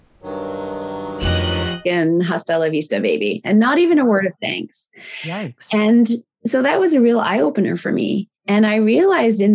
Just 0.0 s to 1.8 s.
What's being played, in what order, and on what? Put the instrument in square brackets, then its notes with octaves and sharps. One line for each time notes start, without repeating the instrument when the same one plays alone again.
[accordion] G2 D#3 F#3
[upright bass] F2 C4 [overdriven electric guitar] F3 G4 [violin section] D#5 F#6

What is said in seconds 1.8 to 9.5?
and hasta la vista, baby, and not even a word of thanks. Yikes. And so that was a real eye opener for me. And I realized in